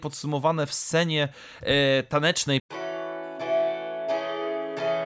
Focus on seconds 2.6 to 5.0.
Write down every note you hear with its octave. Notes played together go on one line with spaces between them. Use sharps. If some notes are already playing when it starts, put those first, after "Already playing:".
E3 A3 C#4 F#4
E3 A3 C#4 F#4
E3 A3 C#4 G#4
E3 A3 C#4 G#4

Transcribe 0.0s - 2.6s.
podsumowane w scenie e, tanecznej